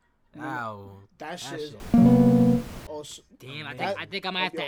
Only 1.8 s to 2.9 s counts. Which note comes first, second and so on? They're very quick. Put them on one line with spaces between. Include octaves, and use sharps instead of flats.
A#3 F#3 C3 B3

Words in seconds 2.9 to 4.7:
also. Damn, I That- think I think I might have to yo.